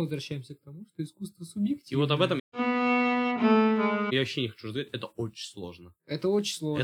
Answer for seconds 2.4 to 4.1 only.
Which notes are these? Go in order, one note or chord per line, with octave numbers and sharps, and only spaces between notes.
B3
A3
G#3